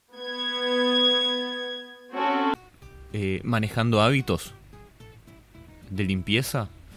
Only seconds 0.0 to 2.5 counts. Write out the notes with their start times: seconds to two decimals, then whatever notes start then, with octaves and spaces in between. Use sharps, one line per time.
0.13 B3 G#6
2.14 C4 C#4 F#4 A4